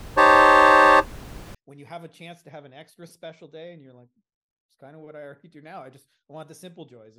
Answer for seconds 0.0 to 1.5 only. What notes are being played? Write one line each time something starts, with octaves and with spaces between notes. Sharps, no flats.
D#4 G4 C5 C#5 A5